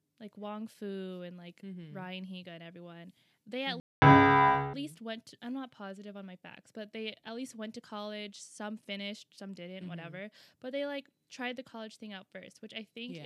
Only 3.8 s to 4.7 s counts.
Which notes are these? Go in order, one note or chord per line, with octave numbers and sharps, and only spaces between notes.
C#2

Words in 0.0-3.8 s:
like Wong Fu and like Mhm. Ryan Higa and everyone, they at Mhm.